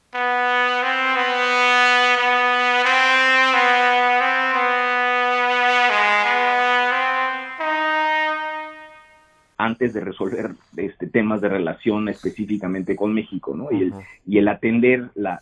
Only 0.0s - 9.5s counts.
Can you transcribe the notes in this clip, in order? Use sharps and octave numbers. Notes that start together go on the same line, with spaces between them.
B3
C4
B3
B3
C4
B3
C4
B3
G#3
B3
C4
D#4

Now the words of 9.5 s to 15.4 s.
antes de resolver este temas de relación específicamente con México, ¿no? Y el y el atender la,